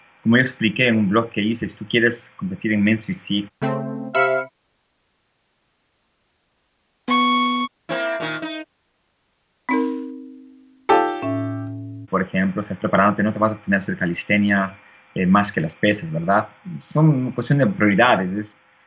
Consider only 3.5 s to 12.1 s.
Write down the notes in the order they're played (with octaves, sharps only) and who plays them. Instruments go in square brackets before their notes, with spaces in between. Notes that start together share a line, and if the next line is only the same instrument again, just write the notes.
[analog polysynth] C#3 A3 C4
[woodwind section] C3 F5 [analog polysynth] E5 B5 C#7
[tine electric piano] B3 [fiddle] C#6
[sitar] A#3 C4 E4
A#2 D#3
D#4
[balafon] C4 D#4 A#4
[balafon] D#4 F4 F5 [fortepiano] G4 A4 [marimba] C#5
[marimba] A2 C#4 E5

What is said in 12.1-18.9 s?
por ejemplo, estás preparándote, no te vas a tener hacer calistenia eh, más que las pesas, ¿verdad? Son cuestión de prioridades, es